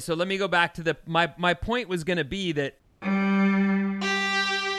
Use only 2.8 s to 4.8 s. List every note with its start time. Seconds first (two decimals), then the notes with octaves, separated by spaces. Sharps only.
3.01 G3
4.01 G4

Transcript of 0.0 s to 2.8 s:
So let me go back to the my my point was going to be that